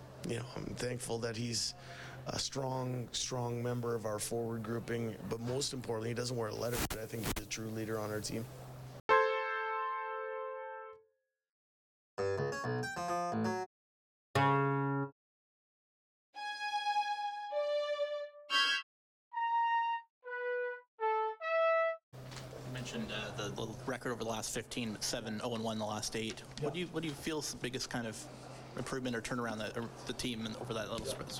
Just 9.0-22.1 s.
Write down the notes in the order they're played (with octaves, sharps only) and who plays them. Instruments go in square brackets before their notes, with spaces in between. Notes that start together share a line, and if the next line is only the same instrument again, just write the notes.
[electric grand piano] A4 C5 C6 G#6
[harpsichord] G2
C#2
C#4
B1
G5
F3
F3
A1
F#3
[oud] C#3
[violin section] G#5
D5
C#6 E6 F6 G6 G#6 B6
[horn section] A#5
B4
A4
E5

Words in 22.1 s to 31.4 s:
You mentioned uh, the, the record over the last 15, 7 0 1 in the last eight. What do you what do you feel is the biggest kind of improvement or turnaround that or the team over that little stretch?